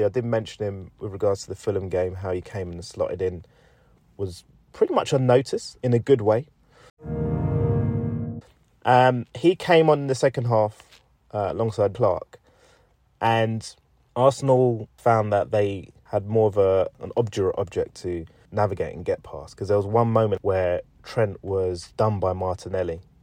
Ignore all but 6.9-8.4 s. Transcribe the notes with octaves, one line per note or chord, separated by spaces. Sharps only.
A1 D2 G2 C3 D#3 A#3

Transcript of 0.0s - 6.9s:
I did mention him with regards to the Fulham game, how he came and slotted in was pretty much unnoticed in a good way.